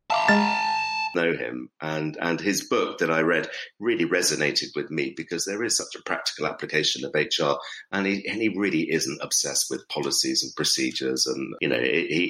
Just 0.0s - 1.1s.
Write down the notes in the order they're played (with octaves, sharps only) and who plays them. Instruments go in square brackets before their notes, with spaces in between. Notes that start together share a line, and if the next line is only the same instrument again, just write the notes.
[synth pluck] E5 F5 D6 [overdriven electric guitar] A5 A#5
[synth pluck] G#3 F6 [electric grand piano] A6